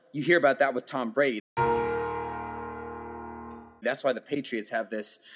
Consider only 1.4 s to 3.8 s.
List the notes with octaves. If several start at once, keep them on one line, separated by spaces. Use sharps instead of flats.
D#1 A#2 A#4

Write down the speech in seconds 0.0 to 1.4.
You hear about that with Tom Brady.